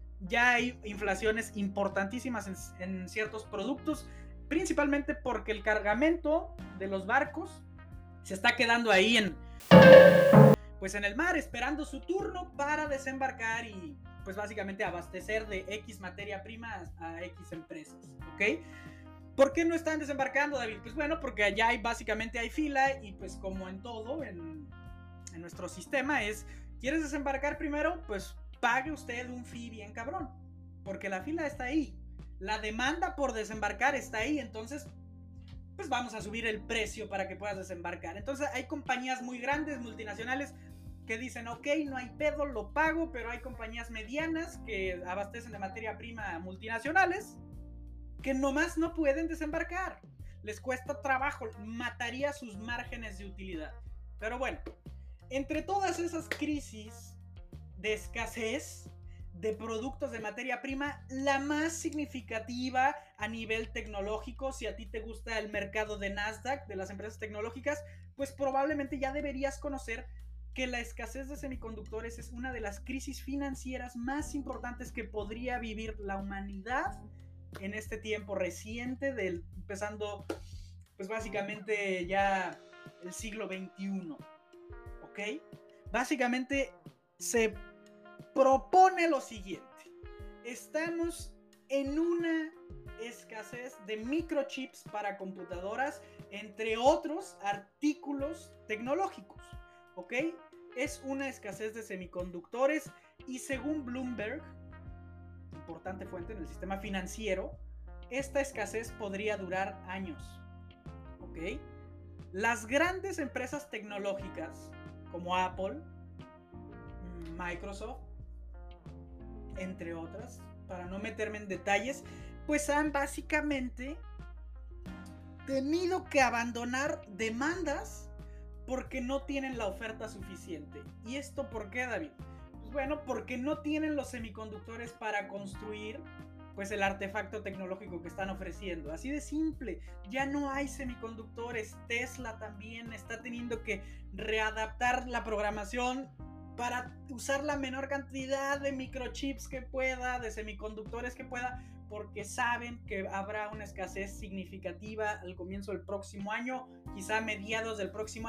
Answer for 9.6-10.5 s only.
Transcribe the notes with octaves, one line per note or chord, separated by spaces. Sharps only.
G2 D3 F3 G#3 C#5
C5
C#5
D3 F3 G#3